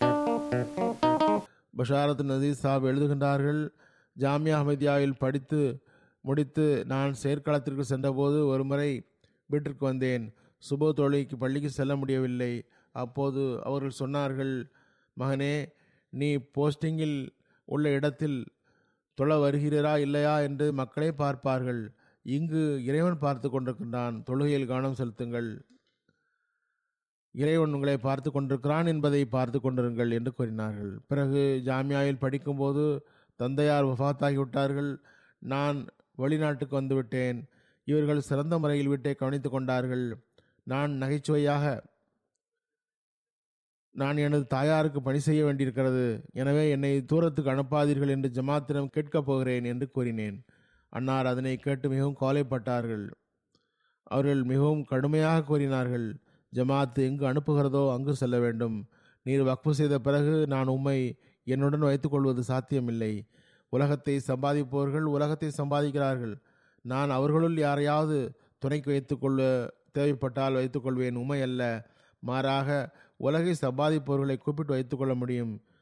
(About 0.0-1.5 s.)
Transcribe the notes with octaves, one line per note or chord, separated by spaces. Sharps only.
B2 D4
A#3
B2
F#3 A#3
B2 D#4
D#4
G#3